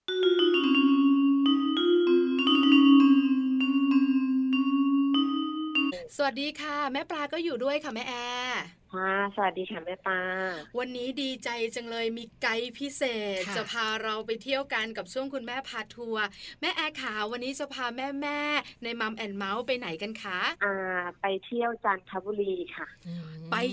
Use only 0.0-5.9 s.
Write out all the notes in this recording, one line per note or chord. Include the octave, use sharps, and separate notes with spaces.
F#4
F4
D#4
C#4
C4
C#4
D#4
F4
C4
C#4
D#4
C#4
D#4
C#4
C4
C#4
C4
C#4
D#4
C#4